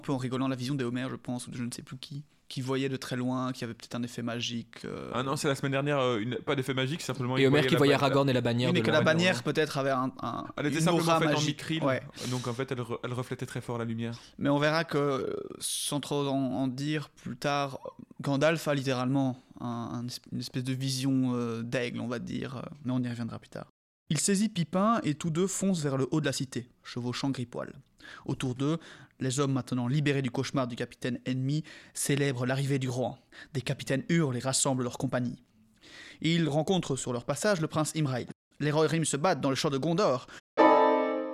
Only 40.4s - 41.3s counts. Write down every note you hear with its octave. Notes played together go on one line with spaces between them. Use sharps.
C4 D#4 A4 D5 G#5 B5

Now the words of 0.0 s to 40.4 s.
peu en rigolant, la vision des Homères, je pense, ou de je ne sais plus qui, qui voyait de très loin, qui avait peut-être un effet magique. euh, Ah non, c'est la semaine dernière, euh, une- pas d'effet magique, simplement... Et Homer qui voyait Aragorn et la bannière oui, mais de que la- bannière peut-être avait un, un Elle était une simplement aura faite en magique. micril, Ouais. donc en fait elle, re- elle reflétait très fort la lumière. Mais on verra que, euh, sans trop en, en dire plus tard, Gandalf a littéralement une espèce de vision euh, d'aigle, on va dire, euh, mais on y reviendra plus tard. Il saisit Pipin et tous deux foncent vers le haut de la cité, chevauchant Gripoil. Autour d'eux, les hommes maintenant libérés du cauchemar du capitaine ennemi célèbrent l'arrivée du roi. Des capitaines hurlent et rassemblent leur compagnie. Ils rencontrent sur leur passage le prince Imrail. Les Rohirrim se battent dans le champ de Gondor.